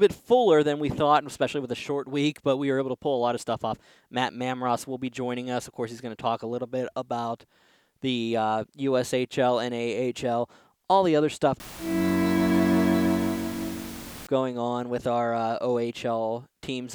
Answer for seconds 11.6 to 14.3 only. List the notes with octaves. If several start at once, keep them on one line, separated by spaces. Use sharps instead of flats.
F#2 A#3 E4